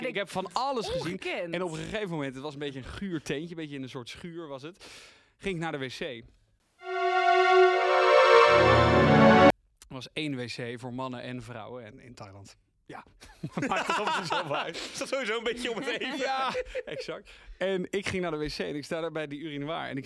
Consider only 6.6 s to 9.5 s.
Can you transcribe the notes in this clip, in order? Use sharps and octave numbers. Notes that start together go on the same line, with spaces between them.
F#4 F5
A#4 C5 D5 C#6 E6
E2 A#2 E3 F#4 C6 A6
F#2 D3 A3 C#4 C#5 F#5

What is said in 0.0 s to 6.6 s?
Ja, Ik heb van alles gezien. En op een gegeven moment, het was een beetje een guur teentje... een beetje in een soort schuur was het... ging ik naar de wc.